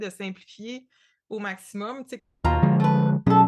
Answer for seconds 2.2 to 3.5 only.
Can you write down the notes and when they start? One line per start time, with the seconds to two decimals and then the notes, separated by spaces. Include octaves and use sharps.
2.44 D#2 B2 F4 A#5
2.62 D3 F3 G#3
2.80 A3 B4
3.26 B2 F#3 C#4 G#4 A4